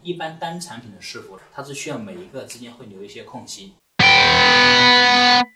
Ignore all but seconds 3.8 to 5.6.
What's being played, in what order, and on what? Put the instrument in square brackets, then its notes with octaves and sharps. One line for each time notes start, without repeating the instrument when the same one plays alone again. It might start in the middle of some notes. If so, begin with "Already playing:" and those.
[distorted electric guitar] B3 G5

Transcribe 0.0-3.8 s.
一般单产品的伺服，它是需要每一个之间会留一些空隙。